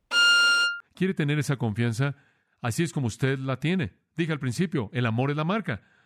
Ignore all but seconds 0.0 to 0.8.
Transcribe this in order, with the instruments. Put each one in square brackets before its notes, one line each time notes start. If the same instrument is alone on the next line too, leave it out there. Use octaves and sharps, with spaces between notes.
[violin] F6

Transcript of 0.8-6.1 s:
¿Quiere tener esa confianza? Así es como usted la tiene. Dije al principio, el amor es la marca.